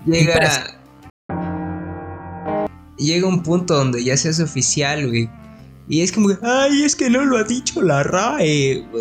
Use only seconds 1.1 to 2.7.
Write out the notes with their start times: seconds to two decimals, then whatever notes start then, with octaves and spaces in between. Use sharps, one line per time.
1.29 F#1 F2 D#3
2.46 D#3 G#3